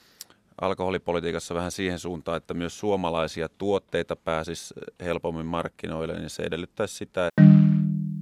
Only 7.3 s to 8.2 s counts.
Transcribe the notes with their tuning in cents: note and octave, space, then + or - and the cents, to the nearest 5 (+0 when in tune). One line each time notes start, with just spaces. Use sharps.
D#3 +0 G3 +0 D4 +0